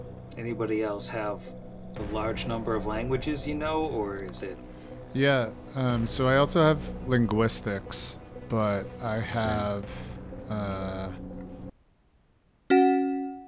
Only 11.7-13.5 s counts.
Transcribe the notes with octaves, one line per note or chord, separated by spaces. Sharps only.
C#4 F#4 F#5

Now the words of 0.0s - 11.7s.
anybody else have a large number of languages you know, or is it Yeah, um, so I also have linguistics, but I have uh,